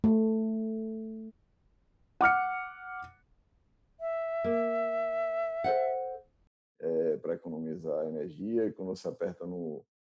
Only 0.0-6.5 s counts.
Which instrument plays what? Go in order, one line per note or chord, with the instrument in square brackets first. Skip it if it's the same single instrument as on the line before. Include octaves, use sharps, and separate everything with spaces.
[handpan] A3
[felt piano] F#5 D6 F6 C#7
[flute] E5
[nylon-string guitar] A#3
A4 C5 F#5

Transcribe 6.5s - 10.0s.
é, para economizar energia, e quando você aperta no